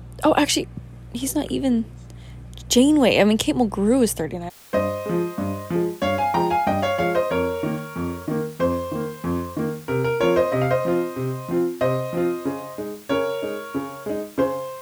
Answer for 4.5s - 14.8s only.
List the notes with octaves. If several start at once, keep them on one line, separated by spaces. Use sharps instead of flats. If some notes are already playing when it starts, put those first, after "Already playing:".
G2 C5 D#5
F3 G#3
G2
F3 G#3
G2 C#5 F5
F5 G#5
F3 G#3 G5 A#5
F5 G#5
G2 D#5 G5
C#5 F5
F3 G#3 C#5 F5
C5 D#5
F2 A#4 C#5
D#3 A#3
F2
D#3 A#3
F2 C5
D#3 A#3
F2
D#3 A#3
C3 A#4
A#4
F3 C4 F4 A#4 C#5
C5 D#5
C3 D#5
F5
C5 D#5
F3 C4 F4
C3
F3 C4 F4
C3 C5 D#5
F3 C4 F4
C#3
G#3 D#4
C#3 A#4 C#5
G#3 D#4
C#3
G#3 D#4
C#3 C5